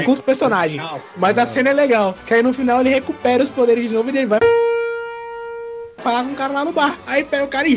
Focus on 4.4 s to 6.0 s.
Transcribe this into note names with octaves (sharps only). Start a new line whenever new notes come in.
A#4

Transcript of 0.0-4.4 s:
contra o personagem. Mas a cena é legal, que aí no final ele recupera os poderes de novo e ele vai